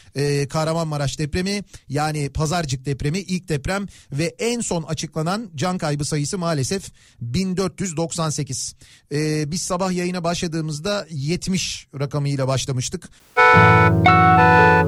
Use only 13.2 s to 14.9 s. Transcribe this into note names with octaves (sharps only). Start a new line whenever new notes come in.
A4 B4 F#5
F#2 A2 E3
F#4 F#5 E6
B4 A5
G#4 A4 C#5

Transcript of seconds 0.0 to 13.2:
E, Kahramanmaraş depremi yani Pazarcık depremi ilk deprem ve en son açıklanan can kaybı sayısı maalesef 1498. E, biz sabah yayına başladığımızda 70 rakamıyla başlamıştık.